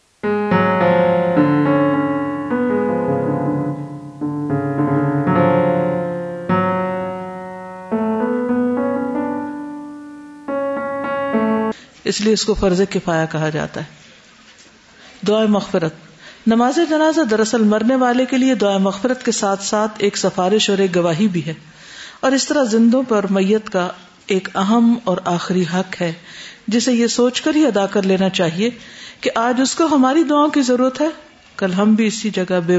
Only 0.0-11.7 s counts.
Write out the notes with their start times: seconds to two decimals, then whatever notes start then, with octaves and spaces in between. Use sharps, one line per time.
0.23 G#3
0.51 F#3
0.81 F3
1.37 D3
1.65 C#4
1.94 C#4
2.50 B3
2.70 G#3
2.89 F3
3.07 C#3
3.26 D3
3.46 D3
4.21 D3
4.50 C#3
4.78 D3
4.87 C#3
4.96 D3
5.27 F#3
5.35 F3
6.49 F#3
7.92 A3
8.20 B3
8.49 B3
8.77 C#4
8.96 C#4
9.15 D4
10.48 C#4
10.77 C#4
11.04 C#4
11.33 A3